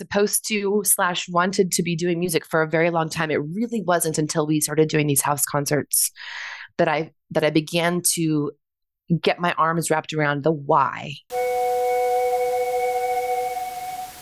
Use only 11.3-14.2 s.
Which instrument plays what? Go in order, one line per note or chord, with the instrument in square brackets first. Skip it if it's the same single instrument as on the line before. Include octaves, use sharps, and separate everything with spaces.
[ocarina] B4 [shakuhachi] F#5